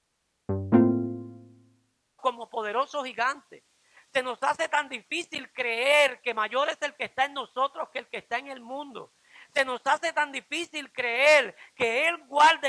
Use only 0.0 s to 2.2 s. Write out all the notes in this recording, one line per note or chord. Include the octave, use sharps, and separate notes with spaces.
G2
A2 A#3 C4 F4